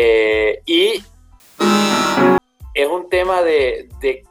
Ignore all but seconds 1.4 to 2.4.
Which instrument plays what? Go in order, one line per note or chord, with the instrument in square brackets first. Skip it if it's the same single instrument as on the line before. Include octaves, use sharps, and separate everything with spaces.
[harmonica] D#3 G3 E6 [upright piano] G#3 [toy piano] F4
[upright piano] C2
C#3 F#3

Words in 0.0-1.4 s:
y